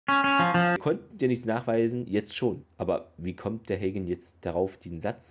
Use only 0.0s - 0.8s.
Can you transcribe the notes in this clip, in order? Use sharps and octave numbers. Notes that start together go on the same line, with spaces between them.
C#4
C#4
F3
F3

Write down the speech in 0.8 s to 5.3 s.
konnten dir nichts nachweisen, jetzt schon. Aber wie kommt der Hagen jetzt darauf, den Satz